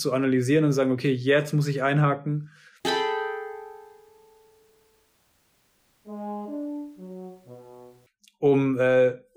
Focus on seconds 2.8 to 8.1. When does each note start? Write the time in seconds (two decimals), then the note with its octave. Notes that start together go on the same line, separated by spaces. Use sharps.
2.85 G#4 A4 G5 B5
6.07 G#3
6.48 D4
6.98 F#3
7.47 B2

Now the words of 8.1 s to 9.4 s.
um äh,